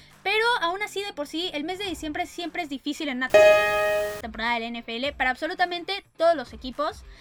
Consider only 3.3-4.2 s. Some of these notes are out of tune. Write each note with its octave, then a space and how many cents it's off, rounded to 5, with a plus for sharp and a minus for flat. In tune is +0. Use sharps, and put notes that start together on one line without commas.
G#4 +0 D#5 +0